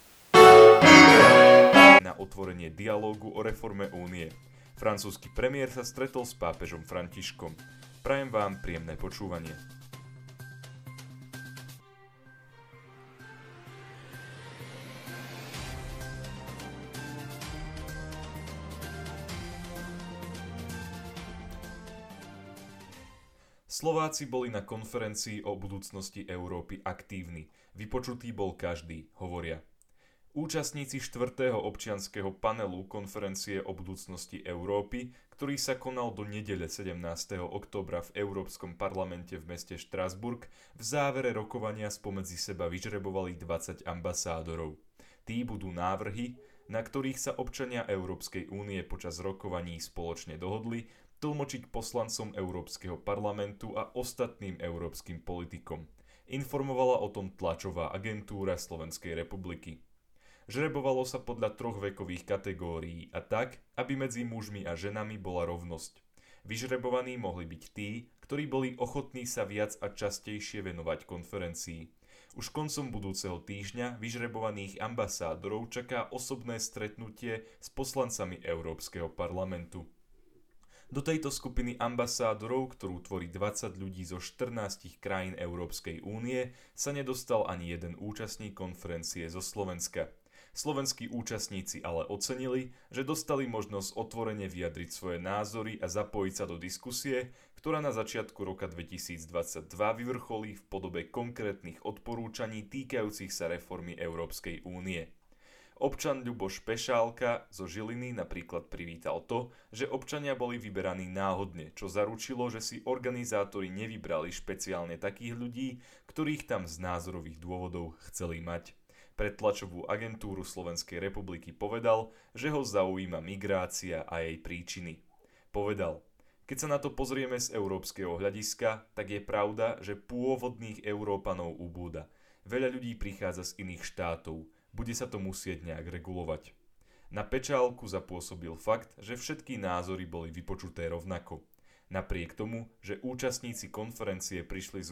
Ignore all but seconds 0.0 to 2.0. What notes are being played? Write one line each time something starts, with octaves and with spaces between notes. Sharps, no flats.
A2 F#4 A4
F#2 F#3 D#4
A2 A#4
B2 C#5
G3 C#4 E5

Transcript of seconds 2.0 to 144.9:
na otvorenie dialógu o reforme únie. Francúzsky premiér sa stretol s pápežom Františkom. Prajem vám príjemné počúvanie. Slováci boli na konferencii o budúcnosti Európy aktívni. Vypočutý bol každý, hovoria. Účastníci štvrtého občianského panelu konferencie o budúcnosti Európy, ktorý sa konal do nedele 17. októbra v Európskom parlamente v meste Štrasburg, v závere rokovania spomedzi seba vyžrebovali 20 ambasádorov. Tí budú návrhy, na ktorých sa občania Európskej únie počas rokovaní spoločne dohodli, tlmočiť poslancom Európskeho parlamentu a ostatným európskym politikom. Informovala o tom tlačová agentúra Slovenskej republiky. Žrebovalo sa podľa troch vekových kategórií a tak, aby medzi mužmi a ženami bola rovnosť. Vyžrebovaní mohli byť tí, ktorí boli ochotní sa viac a častejšie venovať konferencii. Už koncom budúceho týždňa vyžrebovaných ambasádorov čaká osobné stretnutie s poslancami Európskeho parlamentu. Do tejto skupiny ambasádorov, ktorú tvorí 20 ľudí zo 14 krajín Európskej únie, sa nedostal ani jeden účastník konferencie zo Slovenska. Slovenskí účastníci ale ocenili, že dostali možnosť otvorene vyjadriť svoje názory a zapojiť sa do diskusie, ktorá na začiatku roka 2022 vyvrcholí v podobe konkrétnych odporúčaní týkajúcich sa reformy Európskej únie. Občan Ľuboš Pešálka zo Žiliny napríklad privítal to, že občania boli vyberaní náhodne, čo zaručilo, že si organizátori nevybrali špeciálne takých ľudí, ktorých tam z názorových dôvodov chceli mať. Pre tlačovú agentúru Slovenskej republiky povedal, že ho zaujíma migrácia a jej príčiny. Povedal, keď sa na to pozrieme z európskeho hľadiska, tak je pravda, že pôvodných Európanov ubúda. Veľa ľudí prichádza z iných štátov, bude sa to musieť nejak regulovať. Na pečálku zapôsobil fakt, že všetky názory boli vypočuté rovnako. Napriek tomu, že účastníci konferencie prišli z